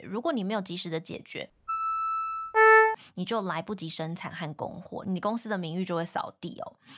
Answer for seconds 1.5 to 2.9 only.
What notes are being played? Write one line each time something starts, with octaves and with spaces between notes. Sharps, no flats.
E6
A4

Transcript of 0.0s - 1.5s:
如果你没有及时的解决，